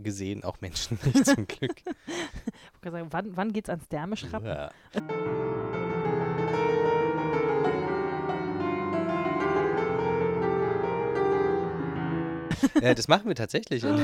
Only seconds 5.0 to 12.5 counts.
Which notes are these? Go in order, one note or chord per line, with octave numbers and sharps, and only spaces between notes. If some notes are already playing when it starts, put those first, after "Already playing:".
Already playing: D#3
F3 A4
C2
A#2
C2
F3 A4
E2 A4
C3 G#4
E2 A4
G#2 A4
A4
G#2 A#4
D#3 A#4
D#3 A#4
E3
D#2 A#4
C#3 A4
D#2 G#4
F#2 F#4
F#2
G4
D#3
D#3 G4
F3 F#4
G2
D3 F4
G2
F3 E4
D#2 F4
D3 F#4
D#2 G4
E3 G#4
F2 A4
C3
A#4
F2
F3 A4
C2
G4
A#2
G#4
C2
F3 A#4
F2 G#4
D3 G4
F2 G#4
E3
E2
C#3
E2
E3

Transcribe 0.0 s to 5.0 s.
gesehen, auch Menschen nicht zum Glück. Ich sagen, wann, wann geht's ans Därmeschrappen? Ja.